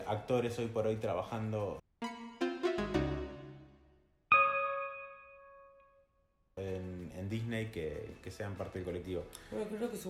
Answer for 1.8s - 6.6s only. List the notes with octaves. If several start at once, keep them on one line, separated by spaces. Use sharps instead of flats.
A#3 B5 C#7
C4 F4 C5
F4 F#4 E5
G#1 G#3 G#6
C#2 D#4 F#4 D5 A#5
C#5 D#6